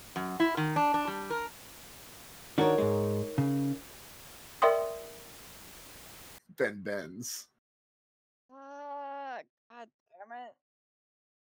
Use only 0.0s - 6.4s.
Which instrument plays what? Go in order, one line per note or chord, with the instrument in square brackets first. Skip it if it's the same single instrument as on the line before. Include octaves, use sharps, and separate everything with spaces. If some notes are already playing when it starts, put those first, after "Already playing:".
[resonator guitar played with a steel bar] F#2
E4
D#3
D4
D4
G3
A#4
[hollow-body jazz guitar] D#3 D4 F#4 [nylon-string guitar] D#4 A#4 C#5
[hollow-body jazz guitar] G#2 G#3
C#3
[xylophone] A#4 D5 E5 G5 C6 D#6